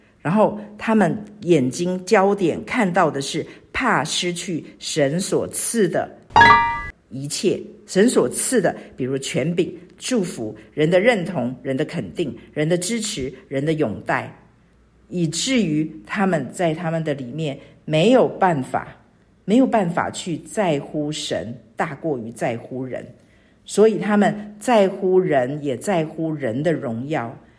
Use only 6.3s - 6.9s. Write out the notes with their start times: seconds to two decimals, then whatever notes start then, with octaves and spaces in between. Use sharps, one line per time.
6.36 A#5
6.41 G#6
6.45 B6
6.50 D6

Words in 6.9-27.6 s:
一切，神所赐的，比如权柄、祝福、人的认同、人的肯定、人的支持、人的拥戴。以至于他们在他们的里面没有办法，没有办法去在乎神大过于在乎人，所以他们在乎人也在乎人的荣耀，